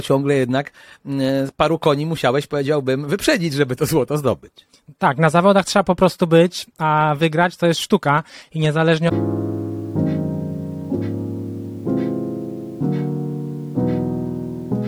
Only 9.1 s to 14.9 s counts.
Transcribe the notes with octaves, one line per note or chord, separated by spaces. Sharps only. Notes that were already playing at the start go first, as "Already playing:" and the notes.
Already playing: G#2 E3 G#3 C#4 F4
F#2 D#3 G#3 C4 D#4
G#2 F3 A#3 C#4
C3 E3 G#3 C4 F4
D3 F#3 A#3
E2 B2 F#3 B3 D#4
B2 G#3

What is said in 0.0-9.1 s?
ciągle jednak e, paru koni musiałeś, powiedziałbym, wyprzedzić, żeby to złoto zdobyć. Tak, na zawodach trzeba po prostu być, a wygrać to jest sztuka i niezależnie